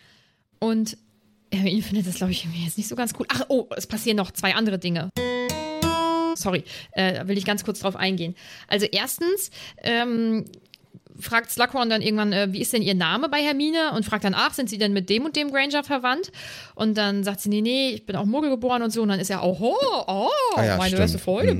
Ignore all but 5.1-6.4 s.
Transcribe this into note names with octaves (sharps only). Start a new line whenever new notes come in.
B3
D#4
E4